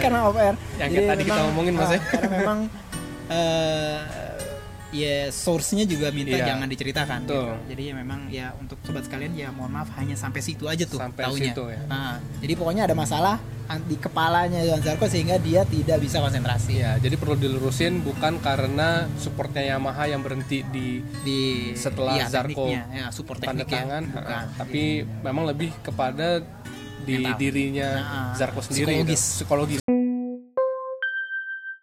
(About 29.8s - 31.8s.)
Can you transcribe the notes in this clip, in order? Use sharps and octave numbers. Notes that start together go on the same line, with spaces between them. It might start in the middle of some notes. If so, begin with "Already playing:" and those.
B3
C5
G6